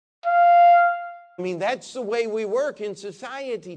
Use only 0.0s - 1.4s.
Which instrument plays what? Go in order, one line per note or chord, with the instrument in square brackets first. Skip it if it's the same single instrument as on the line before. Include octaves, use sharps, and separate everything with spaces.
[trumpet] F5